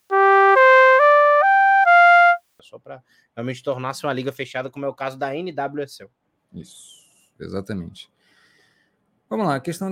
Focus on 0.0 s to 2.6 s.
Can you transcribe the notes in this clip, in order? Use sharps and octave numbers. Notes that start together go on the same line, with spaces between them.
G4
C5
D5
G5
F5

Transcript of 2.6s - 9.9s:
É só para realmente tornar-se uma liga fechada, como é o caso da NWSL. Isso, exatamente. Vamos lá, a questão